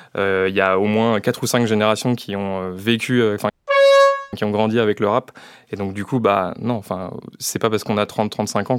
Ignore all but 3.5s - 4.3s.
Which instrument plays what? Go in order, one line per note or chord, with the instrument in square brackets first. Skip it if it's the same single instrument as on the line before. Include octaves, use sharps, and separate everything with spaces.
[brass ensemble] C#5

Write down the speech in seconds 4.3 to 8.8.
qui ont grandi avec le rap. Et donc, du coup, bah, non, enfin, c'est pas parce qu'on a 30, 35 ans